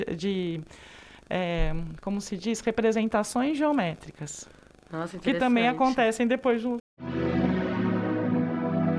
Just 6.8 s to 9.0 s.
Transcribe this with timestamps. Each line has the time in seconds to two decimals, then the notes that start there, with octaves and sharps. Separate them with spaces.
6.97 E2 C3 F#3 B3 E4
7.36 A2 F#3 C4 D#4 F#4
7.75 A2 F#3 B3 D#4
8.14 G2 E3 B3 E4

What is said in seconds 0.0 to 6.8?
de é, como se diz, representações geométricas. Nossa, que também acontecem depois de um, uhum.